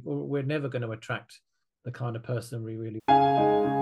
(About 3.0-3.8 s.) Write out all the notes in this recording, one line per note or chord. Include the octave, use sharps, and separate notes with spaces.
C#3 F5 G#5
G#3 D#4
C#3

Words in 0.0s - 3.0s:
we're never going to attract the kind of person we really